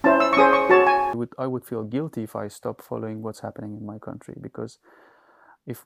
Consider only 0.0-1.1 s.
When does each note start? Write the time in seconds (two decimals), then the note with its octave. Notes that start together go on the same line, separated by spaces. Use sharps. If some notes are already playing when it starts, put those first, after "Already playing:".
0.04 C#4 E4 C5 A5
0.20 E6
0.33 C#6
0.37 C#4 G#4 C5 D#6
0.53 C#6
0.69 F#4 C#5 A5
0.87 G#5